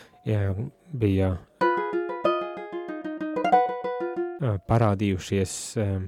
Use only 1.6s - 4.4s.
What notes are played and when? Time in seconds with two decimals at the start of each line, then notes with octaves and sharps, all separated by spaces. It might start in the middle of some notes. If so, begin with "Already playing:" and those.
1.61 F4 B4
1.77 G#4
1.93 F4
2.09 B4
2.24 F4 D#5
2.41 G#4
2.57 G#4
2.72 F4
2.88 D#4
3.04 D#4
3.20 D#4
3.36 B4
3.44 F5
3.52 B4 F#5
3.69 B4
3.84 B4
4.00 F4
4.16 F4